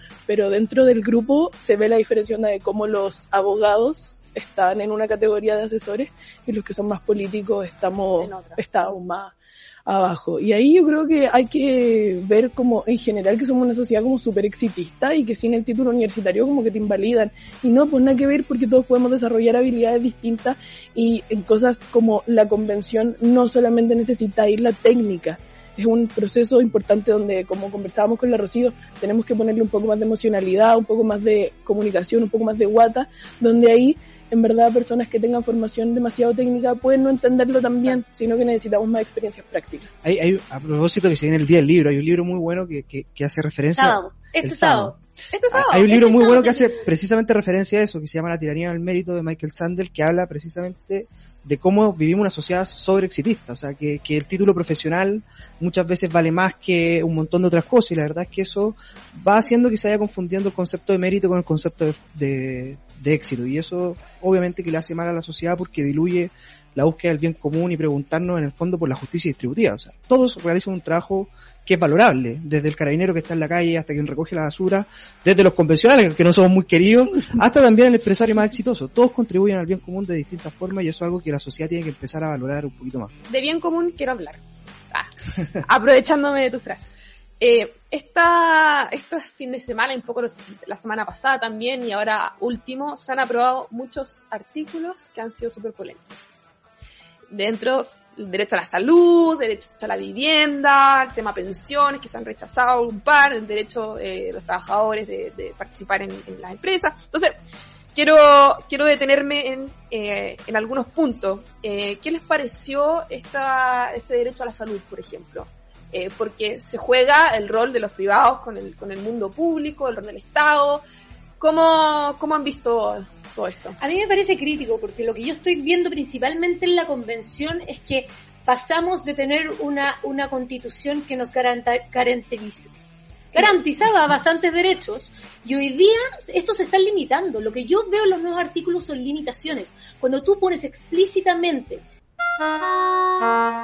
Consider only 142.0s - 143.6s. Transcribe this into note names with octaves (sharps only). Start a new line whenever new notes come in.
F5
D#4
F#4
A#3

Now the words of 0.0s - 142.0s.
Pero dentro del grupo se ve la diferencia de cómo los abogados están en una categoría de asesores y los que son más políticos estamos, estamos más abajo. Y ahí yo creo que hay que ver como en general que somos una sociedad como súper exitista y que sin el título universitario como que te invalidan. Y no, pues nada que ver porque todos podemos desarrollar habilidades distintas y en cosas como la convención no solamente necesitáis la técnica. Es un proceso importante donde, como conversábamos con la Rocío, tenemos que ponerle un poco más de emocionalidad, un poco más de comunicación, un poco más de guata, donde ahí en verdad personas que tengan formación demasiado técnica pueden no entenderlo tan bien, sino que necesitamos más experiencias prácticas. Hay, hay, a propósito que se viene el día del libro, hay un libro muy bueno que, que, que hace referencia Sábado. Este el sábado. Este sábado. Hay un libro muy bueno que hace precisamente referencia a eso, que se llama La tiranía del mérito de Michael Sandel, que habla precisamente de cómo vivimos una sociedad sobreexitista, o sea, que, que el título profesional muchas veces vale más que un montón de otras cosas, y la verdad es que eso va haciendo que se vaya confundiendo el concepto de mérito con el concepto de, de, de éxito, y eso obviamente que le hace mal a la sociedad porque diluye la búsqueda del bien común y preguntarnos en el fondo por la justicia distributiva. O sea, todos realizan un trabajo que es valorable, desde el carabinero que está en la calle hasta quien recoge la basura, desde los convencionales, que no somos muy queridos, hasta también el empresario más exitoso. Todos contribuyen al bien común de distintas formas y eso es algo que la sociedad tiene que empezar a valorar un poquito más. de bien común quiero hablar. Ah, aprovechándome de tu frase. Eh, esta, este fin de semana, un poco los- la semana pasada también, y ahora último, se han aprobado muchos artículos que han sido súper polémicos. Dentro, el derecho a la salud, derecho a la vivienda, el tema pensiones, que se han rechazado un par, el derecho eh, de los trabajadores de, participar en, en las empresas. Entonces, quiero, quiero detenerme en, eh, en algunos puntos. Eh, ¿Qué les pareció esta, este derecho a la salud, por ejemplo? Eh, porque se juega el rol de los privados con el, con el mundo público, el rol del Estado. ¿Cómo, cómo han visto todo esto? A mí me parece crítico porque lo que yo estoy viendo principalmente en la convención es que pasamos de tener una, una constitución que nos garanta, garantiza- garantizaba bastantes derechos y hoy día estos se están limitando. Lo que yo veo en los nuevos artículos son limitaciones. Cuando tú pones explícitamente